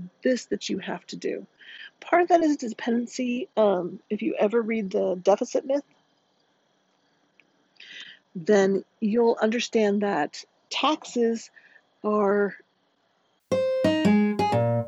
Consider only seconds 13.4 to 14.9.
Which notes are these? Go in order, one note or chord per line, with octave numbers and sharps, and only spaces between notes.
C5
D#4
G#3
G#4
A#2